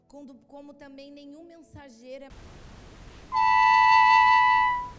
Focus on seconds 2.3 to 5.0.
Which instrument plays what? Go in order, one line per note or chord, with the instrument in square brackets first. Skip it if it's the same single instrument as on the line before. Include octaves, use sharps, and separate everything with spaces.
[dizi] A5 [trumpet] B5